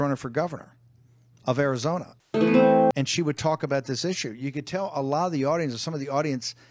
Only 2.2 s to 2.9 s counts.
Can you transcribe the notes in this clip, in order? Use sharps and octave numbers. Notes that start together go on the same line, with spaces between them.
A3
E3
B3
C4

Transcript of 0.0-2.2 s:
running for governor of Arizona,